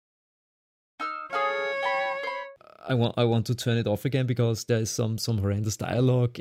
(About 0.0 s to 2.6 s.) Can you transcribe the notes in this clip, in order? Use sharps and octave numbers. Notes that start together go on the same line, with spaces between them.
D#4 E6 F6
G#4 A4 C#5 F5
G5 A5 B5
C5 B5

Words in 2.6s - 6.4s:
I want I want to turn it off again because there's some some horrendous dialogue